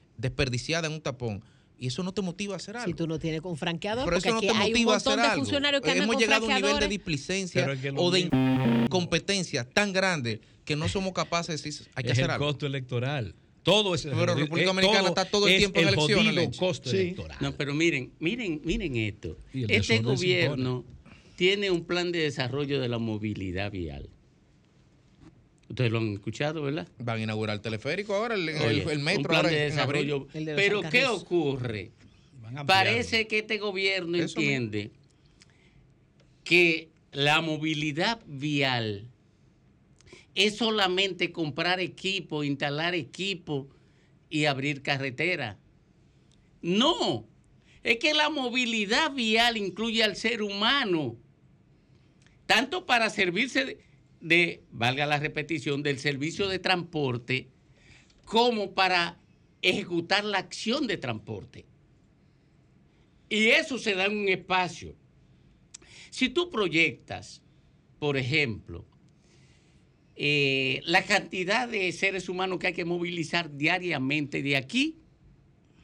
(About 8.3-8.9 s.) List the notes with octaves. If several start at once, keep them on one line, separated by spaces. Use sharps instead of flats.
C3 C4
C3
A#3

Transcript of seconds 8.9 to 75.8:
incompetencia tan grande que no somos capaces de decir, hay que es hacer el algo. costo electoral. Todo es Pero República es Dominicana todo está todo el es tiempo en el elecciones, costo Sí. electoral. No, pero miren, miren, miren esto. Este gobierno tiene un plan de desarrollo de la movilidad vial. Ustedes lo han escuchado, ¿verdad? Van a inaugurar el teleférico ahora, el, el- Oye, el metro un plan ahora de desarrollo. El de los Pero ¿qué ocurre? Parece que este gobierno Eso entiende que la movilidad vial es solamente comprar equipo, instalar equipo y abrir carretera. No, es que la movilidad vial incluye al ser humano, tanto para servirse de, de, valga la repetición, del servicio de transporte, como para ejecutar la acción de transporte. Y eso se da en un espacio. Si tú proyectas, por ejemplo, eh, la cantidad de seres humanos que hay que movilizar diariamente de aquí